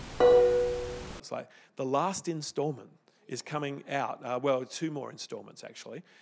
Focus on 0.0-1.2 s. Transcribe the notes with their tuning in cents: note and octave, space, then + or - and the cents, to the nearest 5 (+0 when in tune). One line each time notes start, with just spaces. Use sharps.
F#4 +0 B4 -15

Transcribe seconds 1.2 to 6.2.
It's like the last installment is coming out. Uh, well, two more installments actually.